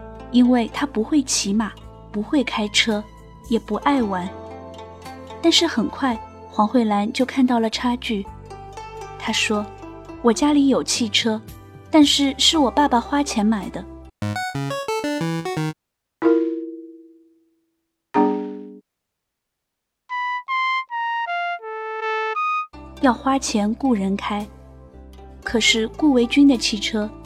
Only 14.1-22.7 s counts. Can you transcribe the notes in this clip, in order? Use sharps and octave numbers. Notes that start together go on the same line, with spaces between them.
G#2
F#5
C#3
C#5
A4
D4
E3
F#4
D#3
E4 F4 A#4
G3 B3 D4 G#4 A#5
B5
C6
A#5
F5
A4
A4
D#6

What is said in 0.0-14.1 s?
因为他不会骑马，不会开车。也不爱玩，但是很快黄慧兰就看到了差距。她说：“我家里有汽车，但是是我爸爸花钱买的，